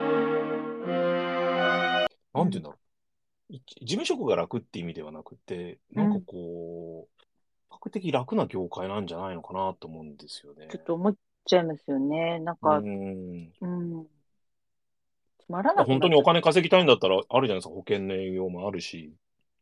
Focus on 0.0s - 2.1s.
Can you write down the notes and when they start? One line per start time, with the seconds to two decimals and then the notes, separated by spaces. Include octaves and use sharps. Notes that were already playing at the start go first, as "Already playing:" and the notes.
Already playing: D#3 A#3 C#4
0.83 F3 C4
1.59 D#5 F#5